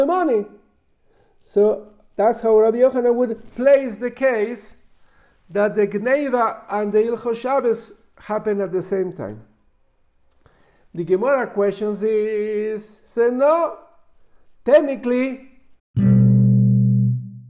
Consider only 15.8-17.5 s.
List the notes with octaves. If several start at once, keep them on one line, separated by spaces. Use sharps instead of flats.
B2 G3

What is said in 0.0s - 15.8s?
the money. So that's how Rabbi Yochanan would place the case that the Gneva and the Ilchos Shabbos happen at the same time. The Gemara questions is, say no, technically